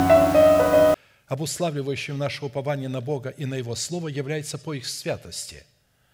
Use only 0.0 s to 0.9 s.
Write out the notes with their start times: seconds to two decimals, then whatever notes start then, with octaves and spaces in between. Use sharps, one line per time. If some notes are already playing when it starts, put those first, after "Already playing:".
Already playing: F#2 E3 F#5
0.10 E5
0.34 D#5
0.59 B4
0.73 D#5